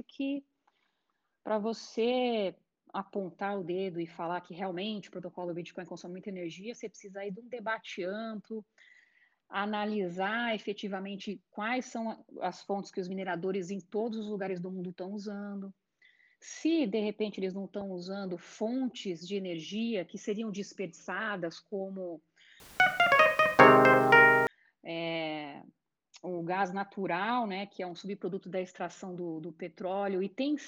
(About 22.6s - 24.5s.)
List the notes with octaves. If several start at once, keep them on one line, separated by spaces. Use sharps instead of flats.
F#5
F5
C#5
D#5
D#5
C3 D#3 G#3 C4 C#5
C5
A#4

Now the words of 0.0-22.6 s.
que para você apontar o dedo e falar que realmente o protocolo Bitcoin consome muita energia, você precisa ir de um debate amplo, analisar efetivamente quais são as fontes que os mineradores em todos os lugares do mundo estão usando. Se de repente eles não estão usando fontes de energia que seriam desperdiçadas, como